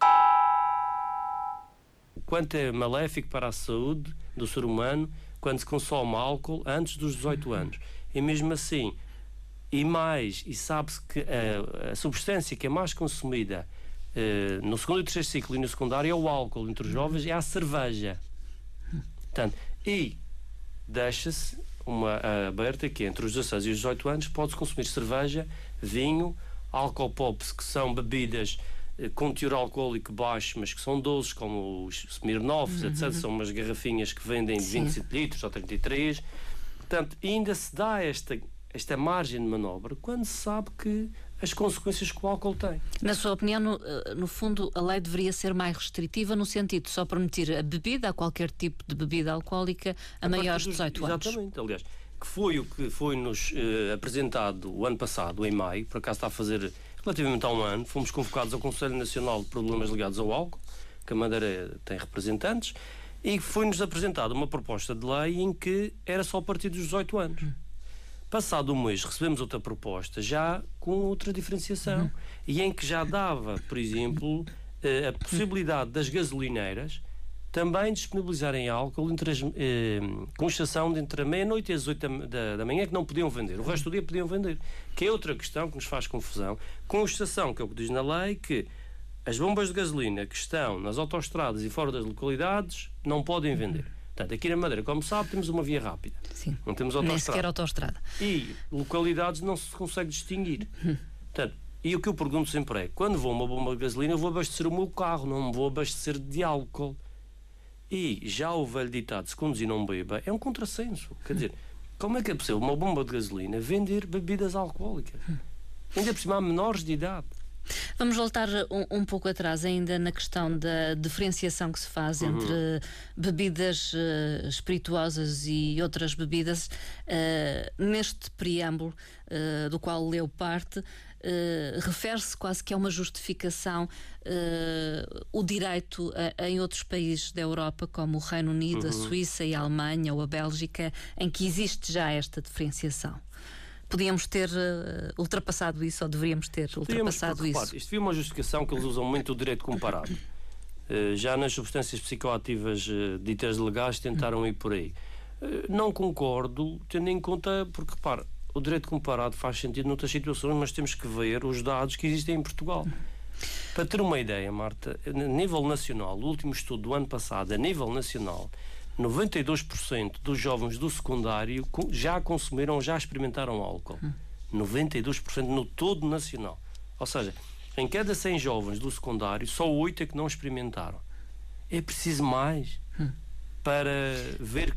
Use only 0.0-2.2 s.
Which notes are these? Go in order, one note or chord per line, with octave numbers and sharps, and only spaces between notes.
G5 G#5 B5 E6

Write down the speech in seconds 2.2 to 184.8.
o quanto é maléfico para a saúde do ser humano quando se consome álcool antes dos 18 anos. E mesmo assim, e mais, e sabe-se que a, a, substância que é mais consumida uh, no segundo e terceiro ciclo e no secundário é o álcool entre os jovens é a cerveja. Portanto, e deixa-se uma aberta que entre os 16 e os 18 anos pode-se consumir cerveja, vinho, álcool pops, que são bebidas com teor alcoólico baixo, mas que são doces, como os Smirnoffs, uhum. etc. São umas garrafinhas que vendem de 25 litros ou 33. Portanto, ainda se dá esta, esta margem de manobra quando se sabe que as consequências que o álcool tem. Na sua opinião, no, eh, no, fundo, a lei deveria ser mais restritiva no sentido de só permitir a bebida, a qualquer tipo de bebida alcoólica, a, a maiores de 18 anos. Exatamente, aliás, que foi o que foi-nos uh, apresentado o ano passado, em maio, por acaso está a fazer Relativamente a um ano, fomos convocados ao Conselho Nacional de Problemas Ligados ao Álcool, que a Madeira tem representantes, e foi-nos apresentada uma proposta de lei em que era só a partir dos 18 anos. Passado um mês recebemos outra proposta, já com outra diferenciação, uhum. e em que já dava, por exemplo, eh, a possibilidade das gasolineiras também disponibilizarem álcool entre as, eh, com exceção de entre a meia-noite e as oito da, da, manhã que não podiam vender. O resto do dia podiam vender. Que é outra questão que nos faz confusão. Com exceção, que é o que diz na lei, que as bombas de gasolina que estão nas autoestradas e fora das localidades não podem vender. Portanto, aqui na Madeira, como sabe, temos uma via rápida. Sim. Não temos autostrada. Nem sequer autostrada. E localidades não se consegue distinguir. Portanto, e o que eu pergunto sempre é: quando vou a uma bomba de gasolina, eu vou abastecer o meu carro, não me vou abastecer de álcool. E já o velho ditado: se conduzir não beba, é um contrassenso. Quer dizer, como é que é possível uma bomba de gasolina vender bebidas alcoólicas? Ainda por cima há menores de idade. Vamos voltar um, um, pouco atrás ainda na questão da diferenciação que se faz uhum. entre bebidas uh, espirituosas e outras bebidas. Uh, neste preâmbulo, uh, do qual leu parte, refere-se quase que é uma justificação o direito a, em outros países da Europa, como o Reino Unido, uhum. a Suíça e a Alemanha ou a Bélgica, em que existe já esta diferenciação podíamos ter uh, ultrapassado isso ou deveríamos ter ultrapassado isso? Repare, isto foi uma justificação que eles usam muito o direito comparado. Uh, já nas substâncias psicoativas uh, ditas legais tentaram ir por aí. não concordo, tendo em conta, porque repara, o direito comparado faz sentido noutras situações, mas temos que ver os dados que existem em Portugal. Para ter uma ideia, Marta, a nível nacional, o último estudo do ano passado, a nível nacional, 92% dos jovens do secundário já consumiram, já experimentaram álcool. Hum. 92% no todo nacional. Ou seja, em cada 100 jovens do secundário, só 8 é que não experimentaram. É preciso mais hum. para ver